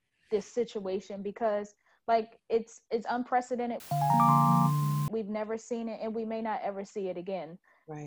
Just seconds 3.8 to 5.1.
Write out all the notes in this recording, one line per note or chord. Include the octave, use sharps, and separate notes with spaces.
D3 F5
G#5
F3 A#3 A#5
D6
D3 C6
F3 A#3
D3
G#3